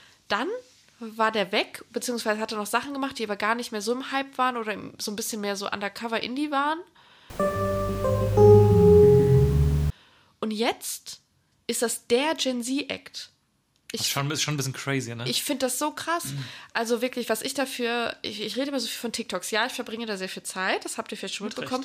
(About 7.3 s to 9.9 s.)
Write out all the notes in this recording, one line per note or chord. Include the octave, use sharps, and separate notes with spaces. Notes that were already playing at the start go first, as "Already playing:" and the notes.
G3 D5
G2
G1
G3
G#1 C5
G3
G#2 G#4
G3
F2
F2
C3
C3
D2
D2